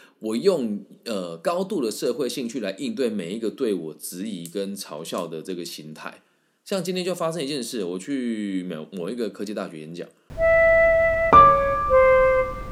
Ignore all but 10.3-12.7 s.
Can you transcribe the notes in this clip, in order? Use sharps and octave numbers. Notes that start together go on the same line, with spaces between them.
E5
C#5 D6
C5